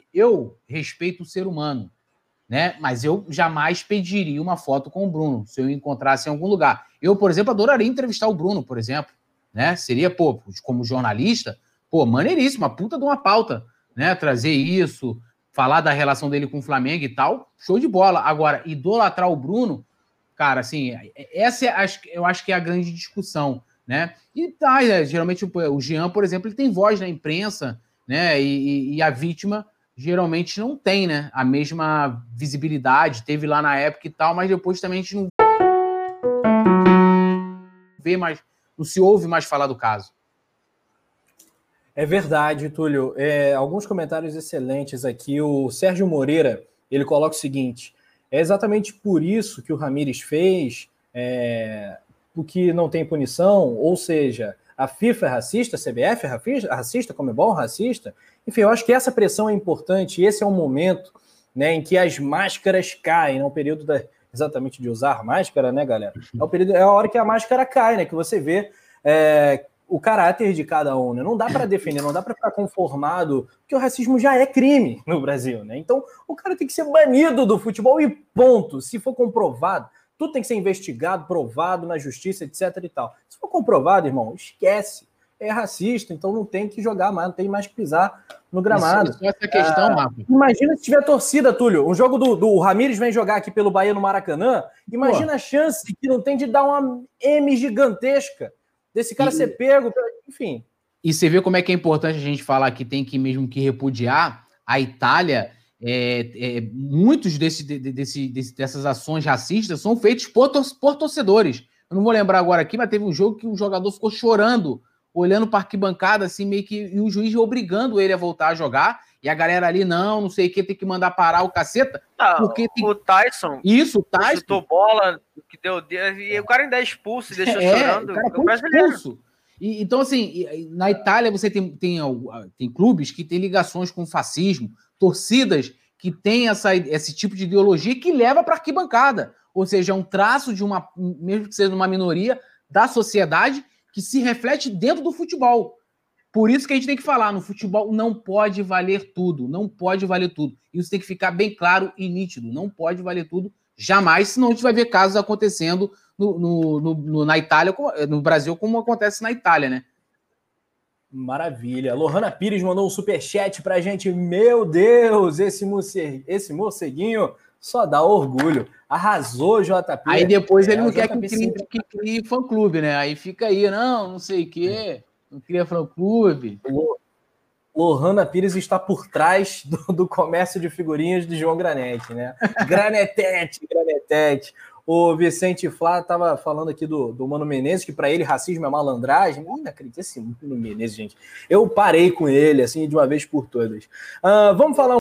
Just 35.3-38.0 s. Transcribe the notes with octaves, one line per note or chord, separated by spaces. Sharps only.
A4
F#4
B3
A3
F#3
F#3